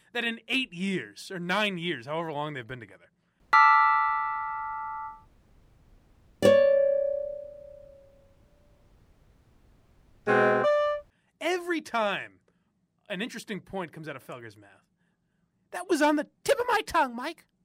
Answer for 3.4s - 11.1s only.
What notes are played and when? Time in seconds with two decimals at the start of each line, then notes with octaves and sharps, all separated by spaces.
3.53 A5 D6 E6 F6 B6
6.42 C#5 D5
10.27 B2 G#3 C4
10.64 D5